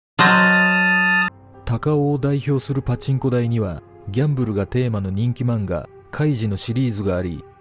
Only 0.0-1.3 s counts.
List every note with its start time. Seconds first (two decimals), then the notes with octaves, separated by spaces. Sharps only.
0.19 F#3 C5 D#5 A5 D#6 F6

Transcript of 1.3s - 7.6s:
高尾を代表するパチンコ台には、ギャンブルがテーマの人気漫画、カイジのシリーズがあり、